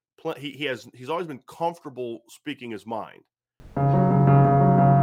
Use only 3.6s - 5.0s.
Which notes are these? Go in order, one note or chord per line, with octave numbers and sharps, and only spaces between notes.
C#3
F#3
C#3
C#3
C#3
F#3
C#3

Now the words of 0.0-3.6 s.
pl- he, he has he's always been comfortable speaking his mind.